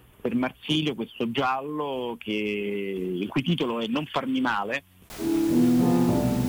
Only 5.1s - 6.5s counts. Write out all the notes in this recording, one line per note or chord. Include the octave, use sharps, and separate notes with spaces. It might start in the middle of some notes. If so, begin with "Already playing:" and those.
D3 A3 E4 G#4
E2 B2 B3 F4
C3 F3 B3 F4 G#4
C2 B2 A3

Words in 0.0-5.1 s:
per Marsilio questo giallo che, il cui titolo è Non farmi male.